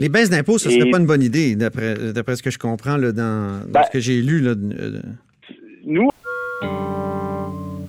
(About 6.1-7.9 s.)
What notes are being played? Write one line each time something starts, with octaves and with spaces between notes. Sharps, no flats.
B4 C#6 F6
F#2 D3 G3 C6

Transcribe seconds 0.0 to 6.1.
les baisses d'impôts, ce ne serait pas une bonne idée, d'après ce que je comprends là, dans, dans ben ce que j'ai lu. Là, nous,